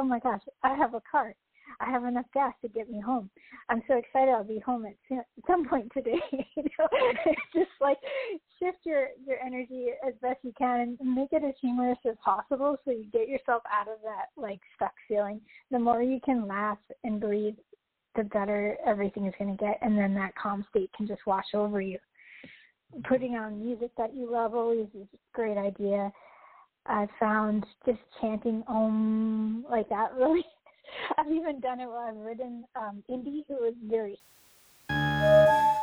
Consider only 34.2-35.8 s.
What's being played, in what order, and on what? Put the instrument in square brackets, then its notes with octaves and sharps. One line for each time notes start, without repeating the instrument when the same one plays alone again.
[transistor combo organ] D2 G#5
[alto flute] D#5
A5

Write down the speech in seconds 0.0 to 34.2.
my gosh, I have a car. I have enough gas to get me home. I'm so excited I'll be home at some point today. you know, just like shift your your energy as best you can and make it as humorous as possible, so you get yourself out of that like stuck feeling. The more you can laugh and breathe, the better everything is going to get, and then that calm state can just wash over you. Putting on music that you love always is a great idea. I found just chanting om like that really I've even done it while I've ridden um Indy, who was very